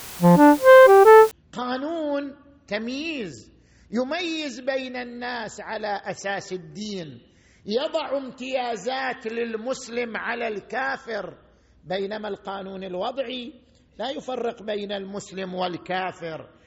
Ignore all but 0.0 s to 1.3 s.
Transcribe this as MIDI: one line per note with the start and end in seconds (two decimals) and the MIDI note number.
0.22 0.37 53
0.37 0.51 62
0.60 0.88 72
0.88 1.01 67
1.05 1.21 69